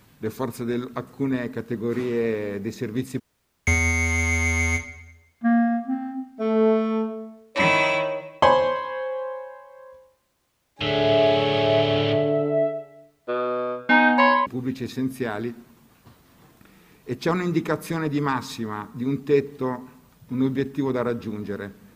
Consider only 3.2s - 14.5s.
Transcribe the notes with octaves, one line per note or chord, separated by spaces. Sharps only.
E2 C7 C#7
A#3
C4
A3
D#3 E4 C#5
C5 C#5 G#5 B5 C6
A2 D3 F#3 G#4 C#5 E5
B2
B3 D#4 G#5 A#5
C#5 B5 C6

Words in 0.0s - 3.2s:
del- alcune categorie dei servizi